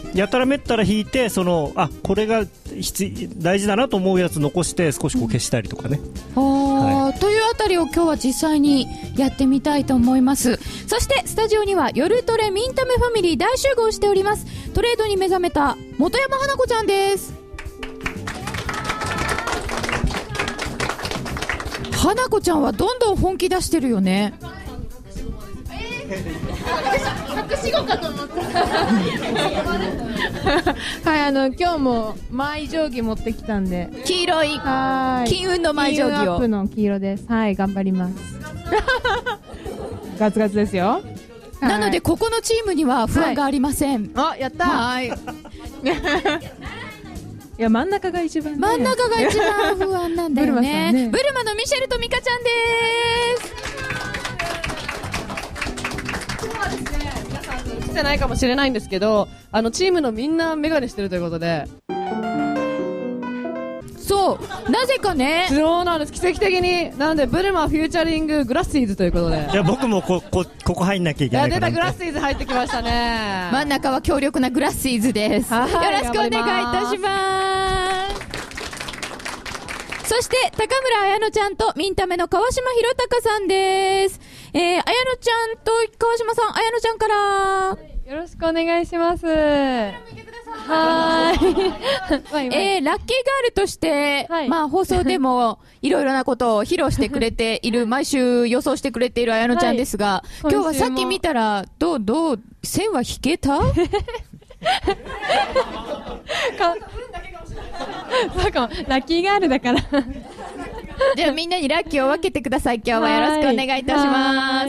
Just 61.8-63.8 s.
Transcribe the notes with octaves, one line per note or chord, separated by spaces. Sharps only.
F#3 G5
A3 F#5
F5
D3
F5
D#4 C5
F#3
B3
B3 B4
E4
C5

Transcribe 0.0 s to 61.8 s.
やたらめったら引いてそのあこれが大事だなと思うやつ残して少しこう消したりとかね、うん、はい、というあたりを今日は実際にやってみたいと思います。そしてスタジオには夜トレミンタメファミリー大集合しております。トレードに目覚めた本山花子ちゃんです。花子ちゃんはどんどん本気出してるよね隠し子かと思ったはいあの今日もマイ定規持ってきたんで。黄色い。はい。金運のマイ定規を。アップの黄色です。はい頑張ります。ガツガツですよ。なのでここのチームには不安がありません、はい、あやった。はい。いや真ん中が一番、ね、真ん中が一番不安なんだよね。ね、ブルマのミシェルとミカちゃんですてないかもしれないんですけど、あの、チームのみんなメガネしてるということで。